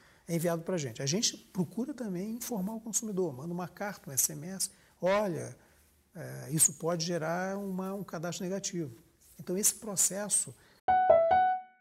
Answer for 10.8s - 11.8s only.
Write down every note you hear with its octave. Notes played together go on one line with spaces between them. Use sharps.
F#5
E5
F#5